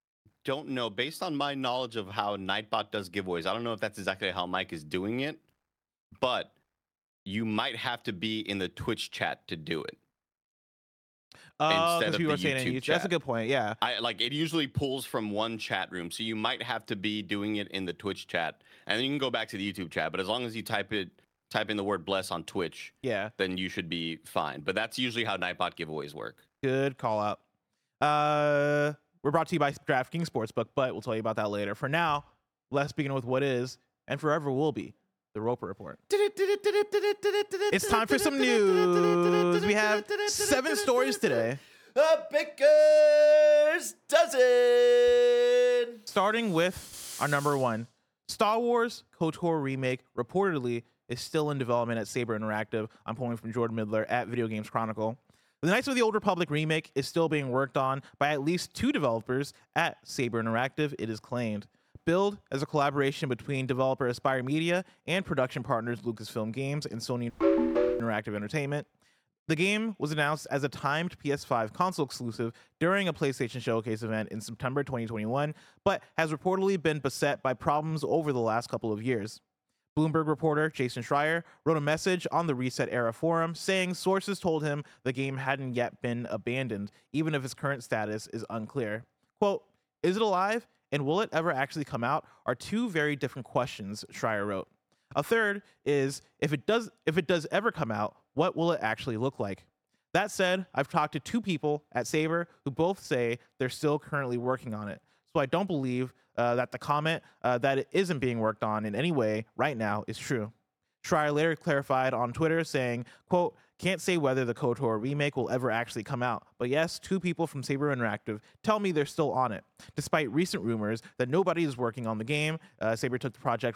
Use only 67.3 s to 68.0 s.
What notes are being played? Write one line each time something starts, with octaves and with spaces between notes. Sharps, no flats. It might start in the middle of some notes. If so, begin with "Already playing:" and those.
E4 G4 C#5
B3
F#4 B4 D5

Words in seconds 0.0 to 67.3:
don't know. Based on my knowledge of how Nightbot does giveaways, I don't know if that's exactly how Mike is doing it, but you might have to be in the Twitch chat to do it. Uh, instead of people the are saying YouTube YouTube. That's a good point. Yeah. I like it usually pulls from one chat room, so you might have to be doing it in the Twitch chat, and then you can go back to the YouTube chat. But as long as you type it, type in the word "bless" on Twitch, Yeah. then you should be fine. But that's usually how Nightbot giveaways work. Good call out. Uh, we're brought to you by DraftKings Sportsbook, but we'll tell you about that later. For now, let's begin with what is and forever will be the Roper Report. It's time for some news. We have seven stories today, A Baker's dozen. starting with our number one Star Wars KOTOR remake reportedly is still in development at Saber Interactive. I'm pulling from Jordan Middler at Video Games Chronicle. The Knights of the Old Republic remake is still being worked on by at least two developers at Saber Interactive, it is claimed. Build as a collaboration between developer Aspyr Media and production partners Lucasfilm Games and Sony